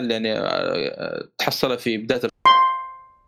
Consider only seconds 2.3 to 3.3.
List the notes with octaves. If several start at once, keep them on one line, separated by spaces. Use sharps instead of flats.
C6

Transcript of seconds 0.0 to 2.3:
اللي يعني آه، تحصلها في بداية ال